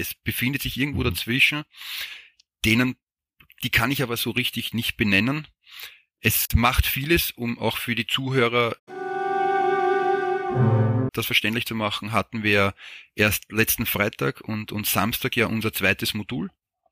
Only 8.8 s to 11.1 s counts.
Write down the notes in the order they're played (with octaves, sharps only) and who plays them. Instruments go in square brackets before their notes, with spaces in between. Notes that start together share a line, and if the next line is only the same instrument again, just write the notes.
[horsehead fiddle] F#4 G4
[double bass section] A2 C3